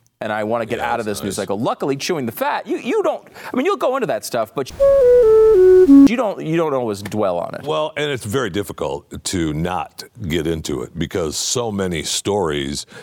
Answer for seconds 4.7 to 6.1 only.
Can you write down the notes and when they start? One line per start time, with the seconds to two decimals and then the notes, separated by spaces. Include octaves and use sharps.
4.80 C#5
5.01 B4
5.23 A4
5.55 F#4
5.87 C#4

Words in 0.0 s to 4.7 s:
and I want to get Yeah, out of this news cycle. Luckily, chewing the fat, you you don't I mean you'll go into that stuff, but